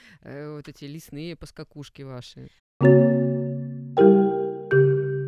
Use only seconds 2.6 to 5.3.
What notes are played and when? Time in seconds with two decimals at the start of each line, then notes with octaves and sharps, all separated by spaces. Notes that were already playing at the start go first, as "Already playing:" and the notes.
2.81 C#3 A#3 C4 F#4 C#5 A6
3.97 G3 E4 G4 A#4 G5
4.71 C#3 G4 G6